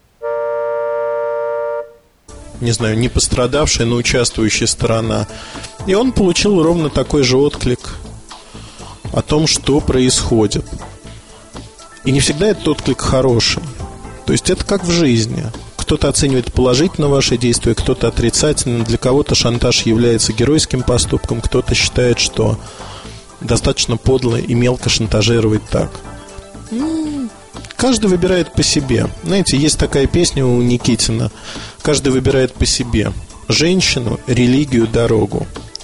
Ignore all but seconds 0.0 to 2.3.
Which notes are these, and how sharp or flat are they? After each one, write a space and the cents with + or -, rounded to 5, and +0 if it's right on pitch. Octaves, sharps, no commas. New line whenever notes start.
A#4 +0 D5 +0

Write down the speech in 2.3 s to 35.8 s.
не знаю, не пострадавшая, но участвующая сторона. И он получил ровно такой же отклик о том, что происходит. И не всегда этот отклик хороший. То есть это как в жизни. Кто-то оценивает положительно ваши действия, кто-то отрицательно. Для кого-то шантаж является геройским поступком, кто-то считает, что достаточно подло и мелко шантажировать так. Каждый выбирает по себе. Знаете, есть такая песня у Никитина. Каждый выбирает по себе. Женщину, религию, дорогу.